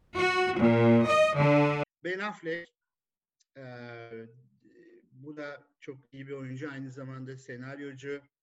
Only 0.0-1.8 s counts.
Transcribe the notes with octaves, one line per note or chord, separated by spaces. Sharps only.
F#4
A#2
D#5
D3